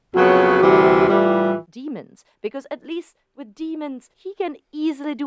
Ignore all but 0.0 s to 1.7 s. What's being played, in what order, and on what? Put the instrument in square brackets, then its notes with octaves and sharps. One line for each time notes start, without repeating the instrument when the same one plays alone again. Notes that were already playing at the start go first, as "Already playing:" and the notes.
[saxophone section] F2 C#3 F#3 B3 [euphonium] F#4
[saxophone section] D2 C3 E3 G3
[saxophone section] A2 E3 G3 [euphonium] F4